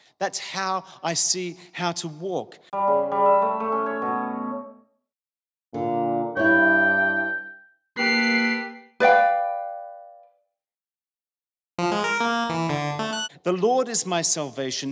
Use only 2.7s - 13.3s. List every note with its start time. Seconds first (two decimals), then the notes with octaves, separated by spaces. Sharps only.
2.73 G3
2.88 C#3
3.12 G3
3.26 E5
3.42 A3
3.60 A3
3.72 C#4
3.86 C#5
4.02 B2
5.74 A#2 D3
6.37 G2 E4 C#5 G5
7.98 A3 A#3 G4 B4 C7
9.00 B4 D5 F5 G5
11.79 F3
11.92 G#3
12.04 A#4
12.20 A#3
12.49 E3
12.69 D3
12.99 A3
13.13 F#6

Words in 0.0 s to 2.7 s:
That's how I see how to walk.